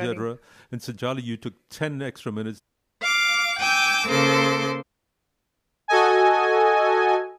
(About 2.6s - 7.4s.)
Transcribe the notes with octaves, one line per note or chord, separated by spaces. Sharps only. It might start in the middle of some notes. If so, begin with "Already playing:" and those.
F5 D6
G5 G#5 D6 E6 G6
C#3 A#3 A4 C5 C6 D6
F#4 A4 D#5 G#5